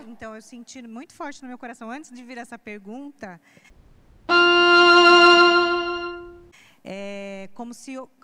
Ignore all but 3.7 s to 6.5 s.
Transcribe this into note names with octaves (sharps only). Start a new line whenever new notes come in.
F4 F6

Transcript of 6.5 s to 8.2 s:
é, como se